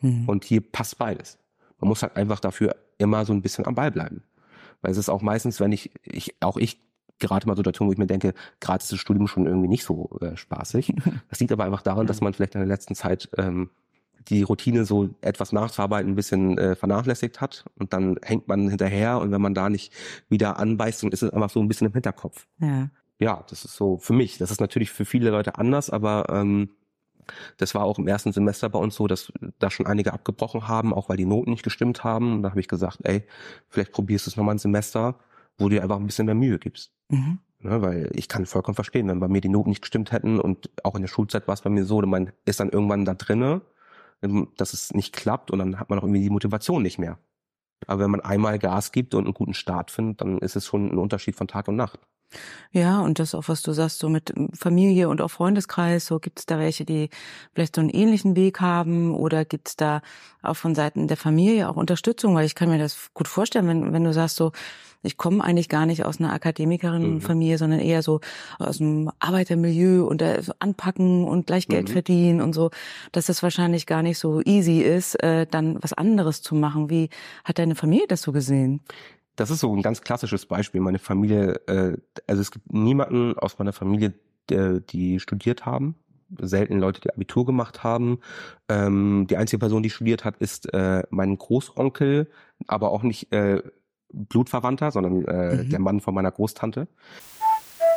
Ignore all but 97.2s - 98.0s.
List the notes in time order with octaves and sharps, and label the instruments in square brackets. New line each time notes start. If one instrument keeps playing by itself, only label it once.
[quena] A5
E5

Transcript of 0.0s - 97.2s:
Mhm. Und hier passt beides. Man muss halt einfach dafür immer so ein bisschen am Ball bleiben. Weil es ist auch meistens, wenn ich, ich auch ich gerate mal Situationen, wo ich mir denke, gerade ist das Studium schon irgendwie nicht so äh, spaßig. Das liegt aber einfach daran, dass man vielleicht in der letzten Zeit ähm, die Routine so etwas nachzuarbeiten ein bisschen äh, vernachlässigt hat und dann hängt man hinterher und wenn man da nicht wieder anbeißt, dann ist es einfach so ein bisschen im Hinterkopf. ja. Ja, das ist so für mich. Das ist natürlich für viele Leute anders, aber ähm, das war auch im ersten Semester bei uns so, dass da schon einige abgebrochen haben, auch weil die Noten nicht gestimmt haben. Und da habe ich gesagt, ey, vielleicht probierst du es nochmal ein Semester, wo du dir einfach ein bisschen mehr Mühe gibst. Mhm. Ne, weil ich kann vollkommen verstehen, wenn bei mir die Noten nicht gestimmt hätten und auch in der Schulzeit war es bei mir so, man ist dann irgendwann da drinne, ähm, dass es nicht klappt und dann hat man auch irgendwie die Motivation nicht mehr. Aber wenn man einmal Gas gibt und einen guten Start findet, dann ist es schon ein Unterschied von Tag und Nacht. Ja, und das auch, was du sagst, so mit Familie und auch Freundeskreis, so gibt's da welche, die vielleicht so einen ähnlichen Weg haben oder gibt's da auch von Seiten der Familie auch Unterstützung? Weil ich kann mir das gut vorstellen, wenn, wenn du sagst so, ich komme eigentlich gar nicht aus einer Mhm. Akademikerinnenfamilie, sondern eher so aus einem Arbeitermilieu und da anpacken und gleich Geld Mhm. verdienen und so, dass es wahrscheinlich gar nicht so easy ist, äh, dann was anderes zu machen. Wie hat deine Familie das so gesehen? Das ist so ein ganz klassisches Beispiel. Meine Familie, äh, also es gibt niemanden aus meiner Familie, der, die studiert haben. Selten Leute, die Abitur gemacht haben. Ähm, die einzige Person, die studiert hat, ist äh, mein Großonkel, aber auch nicht äh, Blutverwandter, sondern äh, Mhm. der Mann von meiner Großtante.